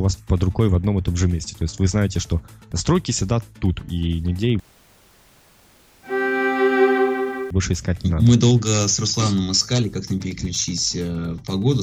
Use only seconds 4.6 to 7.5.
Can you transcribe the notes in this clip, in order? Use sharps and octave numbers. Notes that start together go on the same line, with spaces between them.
C4 G4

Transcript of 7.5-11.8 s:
больше искать не надо. Мы долго с Русланом искали, как не переключить э, погоду